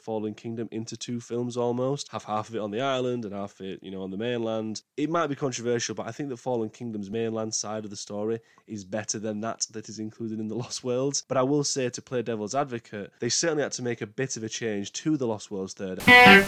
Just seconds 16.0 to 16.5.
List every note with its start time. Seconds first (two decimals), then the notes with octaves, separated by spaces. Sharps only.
16.08 B3
16.26 G3